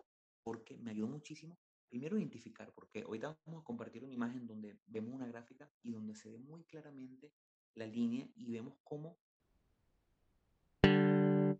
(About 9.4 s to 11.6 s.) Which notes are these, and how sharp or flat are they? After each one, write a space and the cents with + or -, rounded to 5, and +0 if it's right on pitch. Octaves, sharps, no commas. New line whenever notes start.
D3 +0 G3 -25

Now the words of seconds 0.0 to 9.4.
porque me ayudó muchísimo. Primero, identificar, porque ahorita vamos a compartir una imagen donde vemos una gráfica y donde se ve muy claramente la línea y vemos cómo,